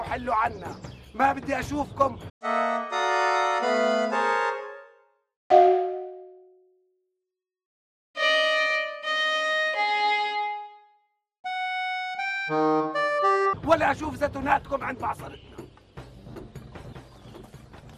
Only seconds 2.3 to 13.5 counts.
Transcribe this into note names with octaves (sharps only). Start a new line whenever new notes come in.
A#3 A4 D#5 E5 F#5
F#4 A4 D5 F5 A#5 D#6
A3 B3 B4 F5 B5
G#4 A#4 C5 C#5 A5
F#4 D#5 F5 F#5
D5 D#5
D#5
G#4
F#5
G5
D#3
D5
G4